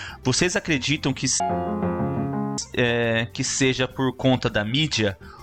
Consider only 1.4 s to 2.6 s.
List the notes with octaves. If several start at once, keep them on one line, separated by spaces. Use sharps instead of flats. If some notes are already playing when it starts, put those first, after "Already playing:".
Already playing: F#2 F5 G#5
F2
G#3
F2
C#3
C#3
G#3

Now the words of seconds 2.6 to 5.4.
é, que seja por conta da mídia